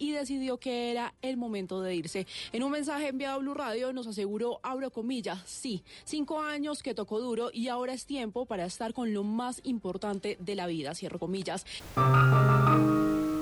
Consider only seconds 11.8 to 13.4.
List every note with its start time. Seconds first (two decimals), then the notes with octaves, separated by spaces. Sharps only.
11.97 C3 D6 E6
12.14 D#6 F6
12.32 G#3 D6 E6
12.49 D6 E6
12.59 D6
12.66 D#3 C#6 D#6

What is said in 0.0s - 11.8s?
y decidió que era el momento de irse. En un mensaje enviado a Blue Radio nos aseguró, abro comillas, sí, cinco años que tocó duro y ahora es tiempo para estar con lo más importante de la vida, cierro comillas.